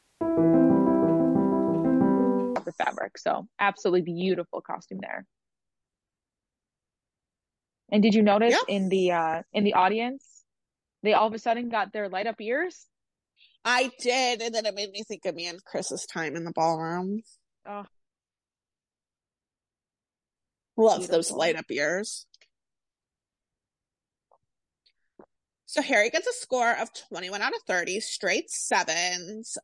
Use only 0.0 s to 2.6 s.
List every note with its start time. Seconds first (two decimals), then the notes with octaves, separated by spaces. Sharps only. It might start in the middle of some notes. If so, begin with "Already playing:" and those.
0.21 E4
0.37 E3
0.53 C4
0.70 G3
0.86 E4
1.02 E3
1.19 C4
1.35 G3
1.52 E4
1.68 E3
1.84 C4
2.01 G3
2.18 B3